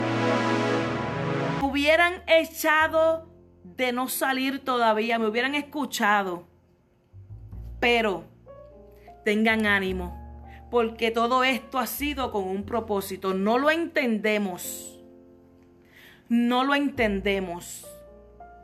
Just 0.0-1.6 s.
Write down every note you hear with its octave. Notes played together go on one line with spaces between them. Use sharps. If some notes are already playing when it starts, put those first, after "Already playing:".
Already playing: A#2 G#3 B3 C#4 E4
D#2 C#3 E3